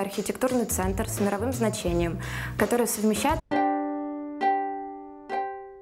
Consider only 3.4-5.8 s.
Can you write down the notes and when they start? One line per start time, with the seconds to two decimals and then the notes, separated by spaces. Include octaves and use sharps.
3.51 D4 G4 C5 G5
4.41 G4 C5 G5
5.29 G4 C5 G5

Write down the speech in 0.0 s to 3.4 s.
архитектурный центр с мировым значением, который совмещает